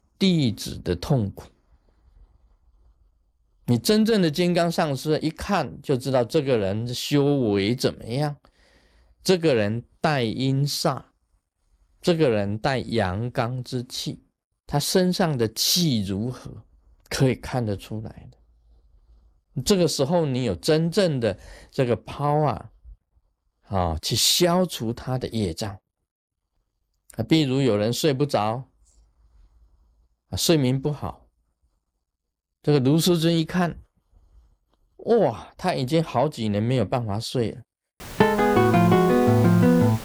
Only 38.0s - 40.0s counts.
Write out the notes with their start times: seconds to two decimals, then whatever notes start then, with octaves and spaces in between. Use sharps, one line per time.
38.20 G#3 A4
38.38 B3 G#4
38.56 A2 F#4
38.74 F3 F4
38.92 G#3 F#4
39.09 B3
39.27 A2
39.44 F3
39.63 B3
39.81 A2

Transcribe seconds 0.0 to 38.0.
弟子的痛苦。你真正的金刚上师一看就知道这个人修为怎么样，这个人带阴煞，这个人带阳刚之气，他身上的气如何，可以看得出来的。这个时候，你有真正的 这个 power 啊，去消除他的业障啊。比如有人睡不着睡眠不好，这个卢师尊一看，哇，他已经好几年没有办法睡了，